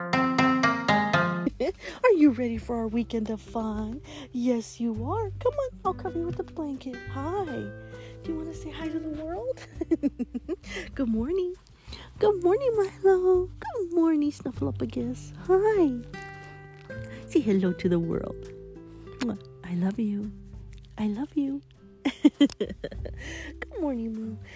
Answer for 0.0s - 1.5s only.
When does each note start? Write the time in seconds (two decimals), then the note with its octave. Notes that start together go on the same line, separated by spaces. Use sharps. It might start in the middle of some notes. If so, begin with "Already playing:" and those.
Already playing: F3
0.13 C4
0.38 C4
0.63 A#3
0.88 G#3
1.13 F3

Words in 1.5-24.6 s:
are you ready for our weekend of fun? Yes, you are. Come on, I'll cover you with a blanket. Hi. Do you want to say hi to the world? good morning. Good morning, Milo. Good morning, Snuffleupagus. Hi. Say hello to the world. I love you. I love you. Good morning, Moo.